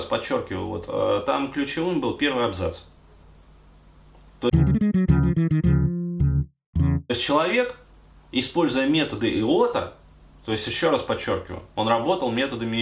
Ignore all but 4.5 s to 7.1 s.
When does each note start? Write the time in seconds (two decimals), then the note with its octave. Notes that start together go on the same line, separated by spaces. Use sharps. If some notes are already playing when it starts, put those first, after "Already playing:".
4.53 D2 C#3 E3
4.67 F#3
4.74 A3
4.81 G#3
4.94 F#3
5.08 D2 C#3 F3
5.23 F3
5.36 E3
5.51 D#3
5.64 D2 C#3 F3
6.20 D2 C#3
6.75 E2 C#3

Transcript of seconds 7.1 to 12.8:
есть человек, используя методы ИОТа, то есть еще раз подчеркиваю, он работал методами